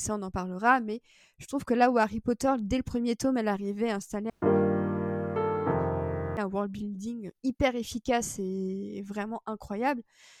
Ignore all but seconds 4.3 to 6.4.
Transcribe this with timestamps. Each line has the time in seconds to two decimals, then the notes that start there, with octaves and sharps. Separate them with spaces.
4.42 G2 D#3 G3 A#3 F4
5.36 A4
5.66 F2 C3 D#3